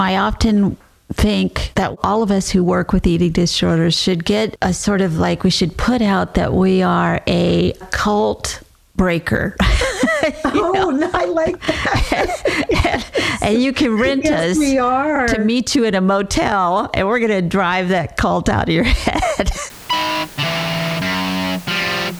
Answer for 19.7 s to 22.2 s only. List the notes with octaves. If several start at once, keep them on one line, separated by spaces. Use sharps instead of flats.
D#3 B5
D3 E3
F#2
F3 G3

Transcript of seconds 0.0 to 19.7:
I often think that all of us who work with eating disorders should get a sort of like we should put out that we are a cult breaker. Oh, no, I like that. and you can rent Yes, us we are. to meet you in a motel and we're going to drive that cult out of your head